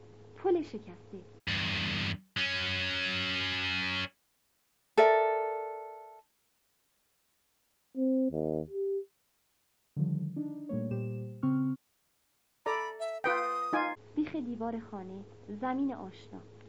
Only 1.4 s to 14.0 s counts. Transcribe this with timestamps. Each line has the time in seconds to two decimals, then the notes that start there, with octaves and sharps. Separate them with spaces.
1.48 E2 G2
2.37 F#3 C#4
4.97 A4 A#4 D5 E5
7.97 C4
8.31 D#2
8.70 G4
9.96 D3 D#3 F3 G3
10.36 D4 D#4
10.69 A#2 G3 A3 A#3 C#5
10.91 A#2 G3 G4 C5 E7
11.43 C#3 C4 C#6 F6
12.66 A4 D5 A#5 B5
13.00 E5
13.24 F4 B4 G5 D#6
13.73 D#4 F4 G#5